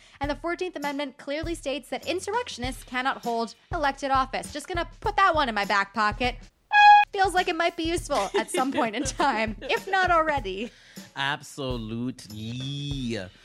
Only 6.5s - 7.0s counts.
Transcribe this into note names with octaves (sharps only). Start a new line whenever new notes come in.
G#5